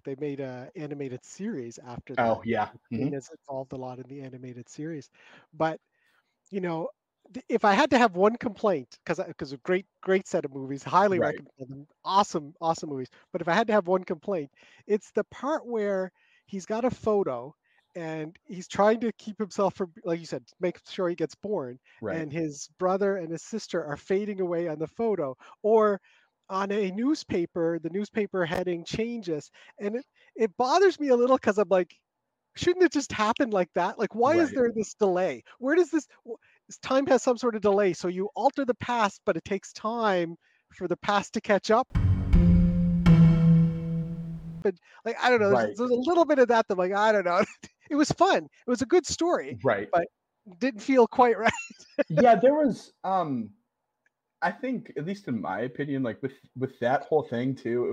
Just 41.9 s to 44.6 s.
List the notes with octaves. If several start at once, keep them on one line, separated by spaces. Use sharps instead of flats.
F#1
F3
E3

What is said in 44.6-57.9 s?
And like, I don't know, there's, Right. there's a little bit of that. That like, I don't know. it was fun. It was a good story. right. but- Didn't feel quite right. yeah, there was um I think, at least in my opinion, like with with that whole thing too, it